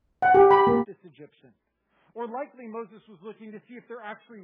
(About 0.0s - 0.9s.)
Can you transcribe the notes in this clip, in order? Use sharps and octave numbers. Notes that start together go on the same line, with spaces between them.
F#5
G4
B5
A#3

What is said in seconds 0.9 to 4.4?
this Egyptian. Or likely Moses was looking to see if there actually